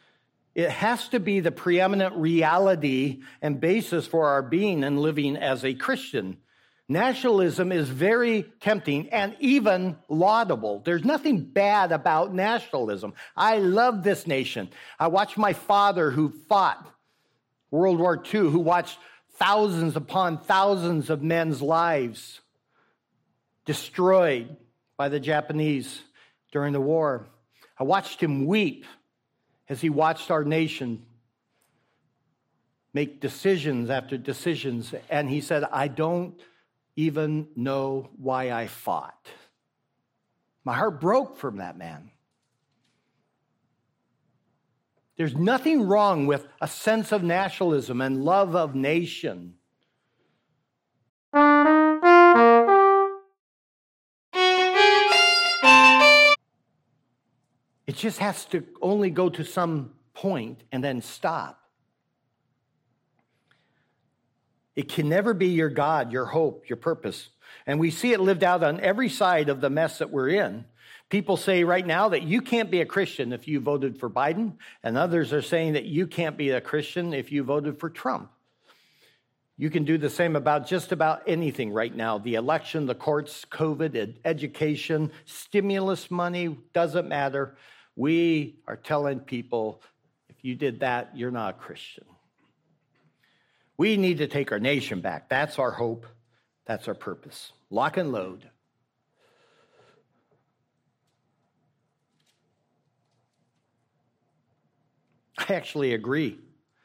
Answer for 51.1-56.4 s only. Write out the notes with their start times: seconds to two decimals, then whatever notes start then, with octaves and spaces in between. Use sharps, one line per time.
51.35 D4
51.65 D#4
52.04 F4
52.35 A#3
52.67 G4
54.35 F#4
54.74 G4 G#4
55.09 F5
55.63 C4 A5
56.00 D5